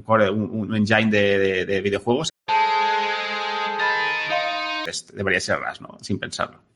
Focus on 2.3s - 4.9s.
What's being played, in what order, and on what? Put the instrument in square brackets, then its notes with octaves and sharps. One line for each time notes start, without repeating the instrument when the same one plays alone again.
[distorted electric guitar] G#3 [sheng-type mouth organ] G#4 A4 C5 [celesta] A5
[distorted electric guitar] A#4 D#5 [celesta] B5 A6
[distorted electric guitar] D#4 [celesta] D#5 F5 C6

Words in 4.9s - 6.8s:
es, debería ser Rust, ¿no? Sin pensarlo.